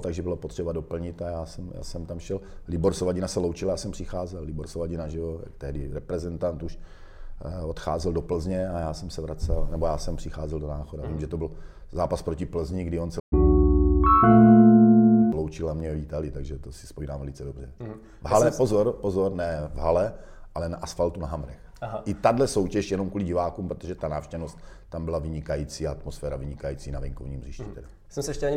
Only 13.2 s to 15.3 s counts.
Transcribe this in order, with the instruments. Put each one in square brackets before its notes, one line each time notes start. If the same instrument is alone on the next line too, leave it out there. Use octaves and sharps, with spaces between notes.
[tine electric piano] A#1 D#2 D4 F#4
C#6 E6
A#2 A3 A#3 F4 F5 F#6